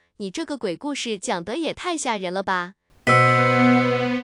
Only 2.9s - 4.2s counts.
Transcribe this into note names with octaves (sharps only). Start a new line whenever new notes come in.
B2 B3 C5 F#5 E6 B6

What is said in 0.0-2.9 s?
你这个鬼故事讲得也太吓人了吧！